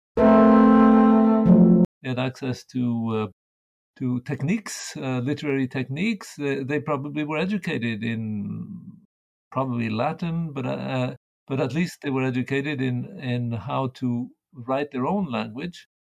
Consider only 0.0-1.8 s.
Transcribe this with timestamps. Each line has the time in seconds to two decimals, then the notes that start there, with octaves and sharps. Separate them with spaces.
0.17 A3 C4 A#4 B4
1.46 F3 F#3 A3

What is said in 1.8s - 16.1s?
they had access to uh, to techniques, uh, literary techniques. they probably were educated in probably Latin, but uh, but at least they were educated in in how to write their own language